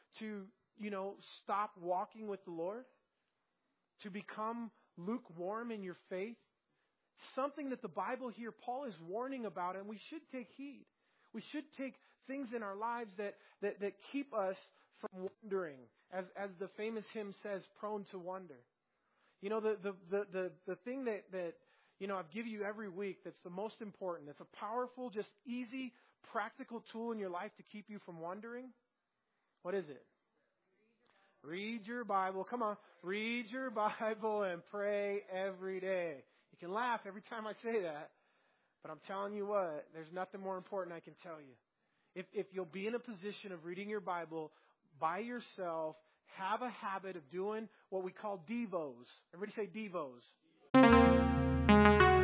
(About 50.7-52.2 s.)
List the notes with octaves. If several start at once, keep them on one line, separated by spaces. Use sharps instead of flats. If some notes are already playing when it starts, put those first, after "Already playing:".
C#3 C4
A#3
D#2 C4
F3
D#2
C#3
D#2
F3 G#3
D#2 G#3
C#3 F#4